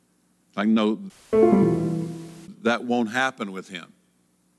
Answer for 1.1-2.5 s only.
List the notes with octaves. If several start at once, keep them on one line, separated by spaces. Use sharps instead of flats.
A3
F4
G3
E3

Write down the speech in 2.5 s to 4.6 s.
that won't happen with him.